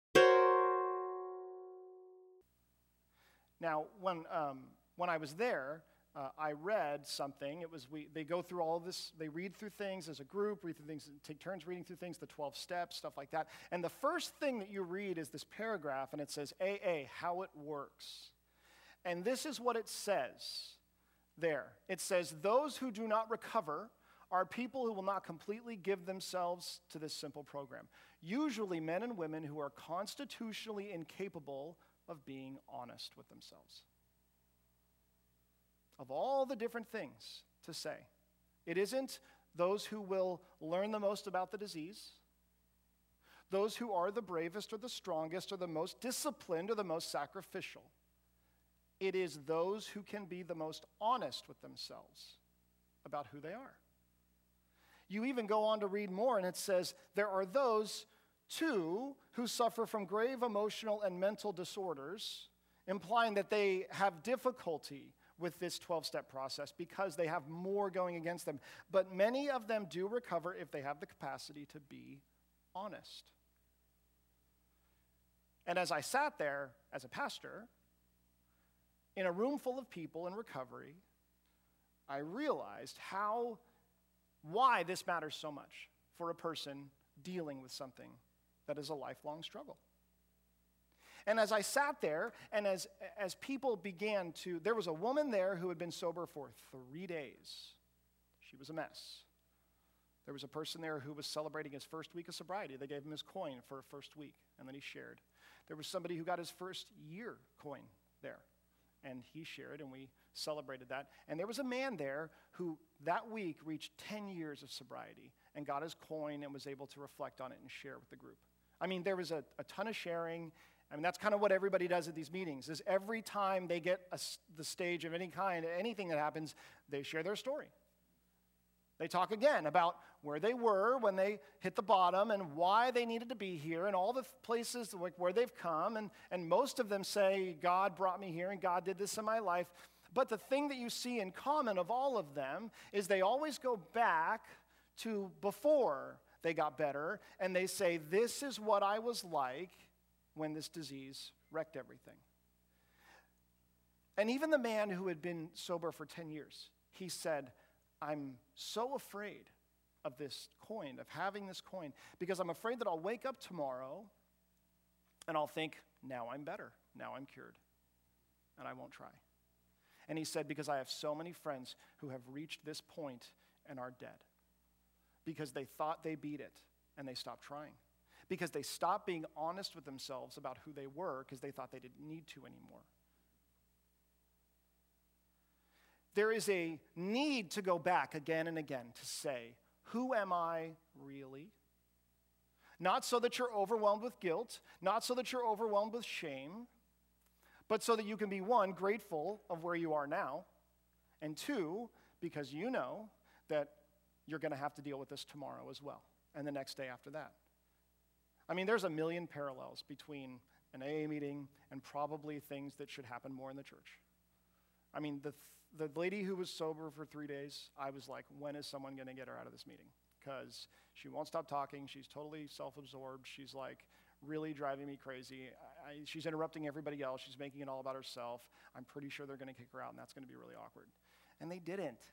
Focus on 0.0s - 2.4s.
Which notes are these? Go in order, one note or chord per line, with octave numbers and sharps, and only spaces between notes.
F#4 A#4 C5 C#5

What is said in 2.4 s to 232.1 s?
Now, when, um, when I was there, uh, I read something. It was we, they go through all this, they read through things as a group, read through things, take turns reading through things, the 12 steps, stuff like that. And the first thing that you read is this paragraph, and it says, AA, how it works. And this is what it says there it says, Those who do not recover are people who will not completely give themselves to this simple program. Usually, men and women who are constitutionally incapable of being honest with themselves. Of all the different things to say, it isn't those who will learn the most about the disease, those who are the bravest or the strongest or the most disciplined or the most sacrificial. It is those who can be the most honest with themselves about who they are. You even go on to read more, and it says, There are those Two, who suffer from grave emotional and mental disorders, implying that they have difficulty with this 12 step process because they have more going against them. But many of them do recover if they have the capacity to be honest. And as I sat there as a pastor, in a room full of people in recovery, I realized how, why this matters so much for a person dealing with something that is a lifelong struggle. And as I sat there, and as, as people began to, there was a woman there who had been sober for three days. She was a mess. There was a person there who was celebrating his first week of sobriety. They gave him his coin for a first week, and then he shared. There was somebody who got his first year coin there, and he shared, and we celebrated that. And there was a man there who that week reached 10 years of sobriety and got his coin and was able to reflect on it and share with the group. I mean, there was a, a ton of sharing. I mean, that's kind of what everybody does at these meetings, is every time they get a, the stage of any kind, anything that happens, they share their story. They talk again about where they were when they hit the bottom and why they needed to be here and all the places where they've come. And, and most of them say, God brought me here and God did this in my life. But the thing that you see in common of all of them is they always go back to before they got better and they say, This is what I was like when this disease wrecked everything. And even the man who had been sober for 10 years, he said, I'm so afraid of this coin, of having this coin, because I'm afraid that I'll wake up tomorrow and I'll think, now I'm better, now I'm cured, and I won't try. And he said, because I have so many friends who have reached this point and are dead because they thought they beat it and they stopped trying. Because they stopped being honest with themselves about who they were because they thought they didn't need to anymore. there is a need to go back again and again to say, Who am I really? Not so that you're overwhelmed with guilt, not so that you're overwhelmed with shame, but so that you can be one, grateful of where you are now, and two, because you know that you're going to have to deal with this tomorrow as well, and the next day after that. I mean, there's a million parallels between an AA meeting and probably things that should happen more in the church. I mean, the, the lady who was sober for three days, I was like, when is someone going to get her out of this meeting? Because she won't stop talking. She's totally self absorbed. She's like really driving me crazy. I, I, she's interrupting everybody else. She's making it all about herself. I'm pretty sure they're going to kick her out, and that's going to be really awkward. And they didn't.